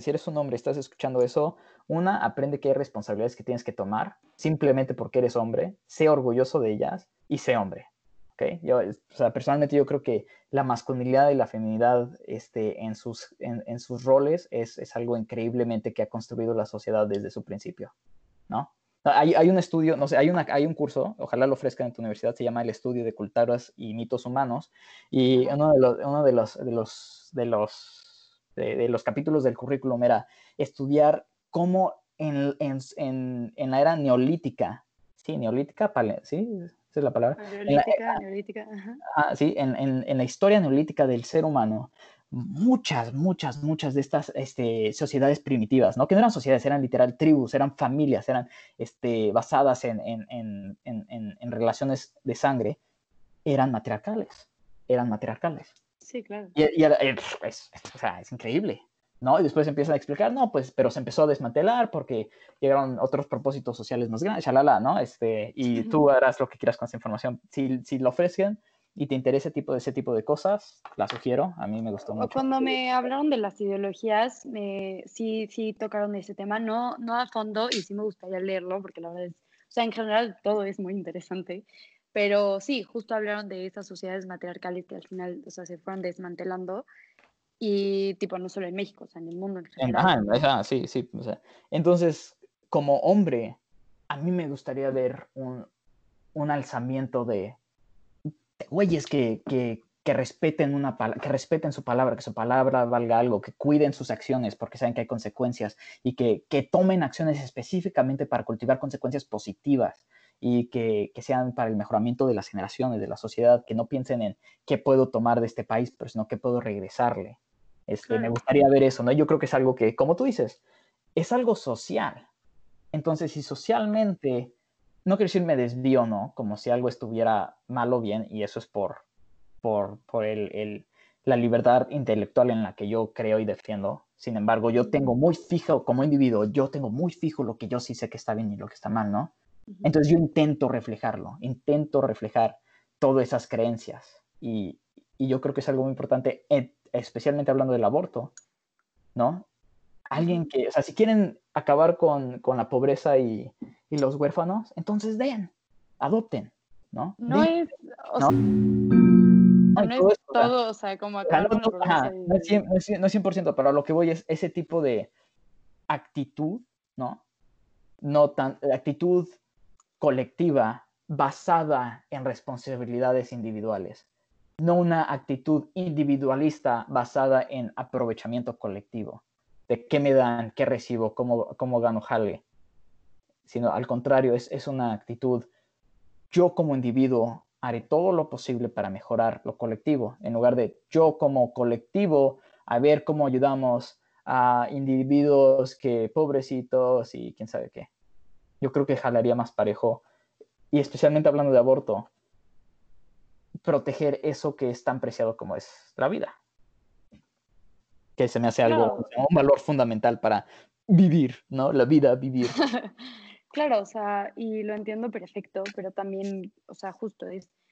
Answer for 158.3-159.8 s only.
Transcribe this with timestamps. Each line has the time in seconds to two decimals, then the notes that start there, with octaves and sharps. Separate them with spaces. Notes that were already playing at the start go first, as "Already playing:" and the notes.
Already playing: A#2 G#3 C#4 F#4
158.90 C3 F#3 A#3 F4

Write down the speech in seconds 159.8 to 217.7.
sea, no todo es esto, todo, o sea, como acabar no, con la no, es 100, no es 100, no es 100%, pero a lo que voy es ese tipo de actitud, ¿no? No tan, actitud colectiva basada en responsabilidades individuales, no una actitud individualista basada en aprovechamiento colectivo, de qué me dan, qué recibo, cómo, cómo gano jale, sino al contrario, es, es una actitud, yo como individuo haré todo lo posible para mejorar lo colectivo, en lugar de yo como colectivo a ver cómo ayudamos a individuos que pobrecitos y quién sabe qué. Yo creo que jalaría más parejo, y especialmente hablando de aborto, proteger eso que es tan preciado como es la vida. Que se me hace algo, Claro. un valor fundamental para vivir, ¿no? La vida, vivir. Claro, o sea, y lo entiendo perfecto, pero también, o sea, justo es